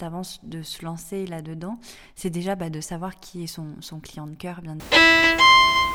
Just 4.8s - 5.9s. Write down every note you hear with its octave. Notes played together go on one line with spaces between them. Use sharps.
E4
C6